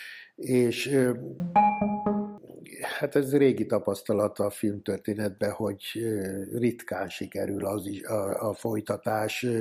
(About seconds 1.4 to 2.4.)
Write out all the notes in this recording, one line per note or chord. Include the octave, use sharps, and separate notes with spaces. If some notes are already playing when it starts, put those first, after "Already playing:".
Already playing: F3
G#3 G#5
G#3
G#3